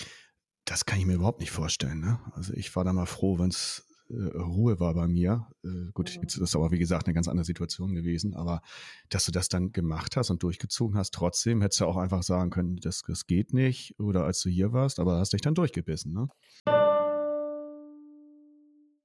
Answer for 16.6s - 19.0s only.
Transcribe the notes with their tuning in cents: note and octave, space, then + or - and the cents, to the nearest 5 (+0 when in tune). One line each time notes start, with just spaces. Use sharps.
D4 +15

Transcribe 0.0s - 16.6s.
das kann ich mir überhaupt nicht vorstellen. Ne? Also ich war da mal froh, wenn es äh, Ruhe war bei mir. Äh, gut, mhm. jetzt ist aber wie gesagt eine ganz andere Situation gewesen, aber dass du das dann gemacht hast und durchgezogen hast, trotzdem hättest du auch einfach sagen können, das, das geht nicht oder als du hier warst, aber hast dich dann durchgebissen, ne?